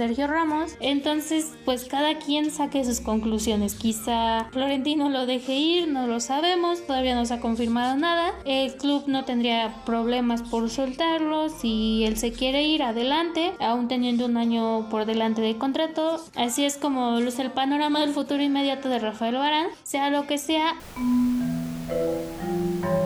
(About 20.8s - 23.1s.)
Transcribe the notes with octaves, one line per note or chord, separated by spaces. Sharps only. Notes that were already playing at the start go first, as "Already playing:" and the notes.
B3
E3
E4 B4 C5 D5 E5
G#5
F3 G3 F4
G2 E3 G3 C#5 C6 A6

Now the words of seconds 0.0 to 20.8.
Sergio Ramos, entonces pues cada quien saque sus conclusiones, quizá Florentino lo deje ir, no lo sabemos, todavía no se ha confirmado nada, el club no tendría problemas por soltarlo, si él se quiere ir adelante, aún teniendo un año por delante de contrato, así es como luce el panorama del futuro inmediato de Rafael Barán, sea lo que sea,